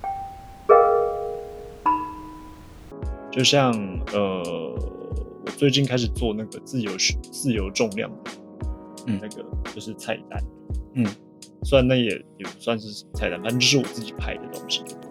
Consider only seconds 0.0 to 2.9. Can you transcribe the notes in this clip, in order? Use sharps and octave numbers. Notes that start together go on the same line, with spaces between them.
G5
G#4 A#4 B4 D#5 F5 G5
D#4 A#5 B5